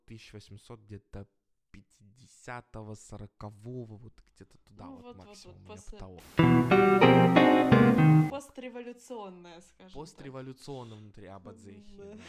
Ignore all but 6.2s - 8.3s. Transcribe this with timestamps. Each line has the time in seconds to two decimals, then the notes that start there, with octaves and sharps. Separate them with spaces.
6.39 B2 E3
6.71 G3 F#4
7.01 B2 F3 C4 G4 G#4 A#4
7.36 C4 D4 D#4 F#4 G#4
7.72 C3 G#3 A#3 B3
7.98 D#3